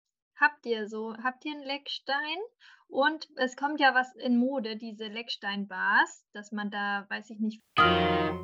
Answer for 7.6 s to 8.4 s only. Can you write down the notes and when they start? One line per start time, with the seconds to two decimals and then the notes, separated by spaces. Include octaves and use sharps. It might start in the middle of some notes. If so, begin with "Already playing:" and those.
7.78 F2 D#3 F#3 F4 C6 D#6 F6